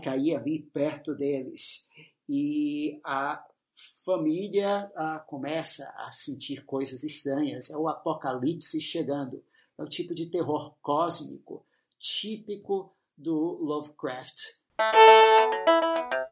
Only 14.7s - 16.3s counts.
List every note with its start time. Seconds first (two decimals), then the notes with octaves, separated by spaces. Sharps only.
14.79 A3
14.93 A3 A4
15.08 A3
15.23 A3
15.38 B3
15.52 F#3
15.67 E4
15.82 E4
15.96 B3
16.11 C3